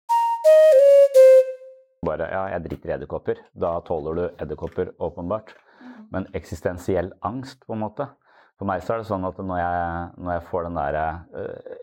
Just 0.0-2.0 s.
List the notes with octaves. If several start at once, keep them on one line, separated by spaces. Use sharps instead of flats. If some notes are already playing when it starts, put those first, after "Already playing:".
A#5
D#5
C5
C#5
C5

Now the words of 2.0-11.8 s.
bare Ja, jeg driter i edderkopper. Da tåler du edderkopper, åpenbart. Men eksistensiell angst, på en måte. For meg så er det sånn at når jeg, når jeg får den der uh,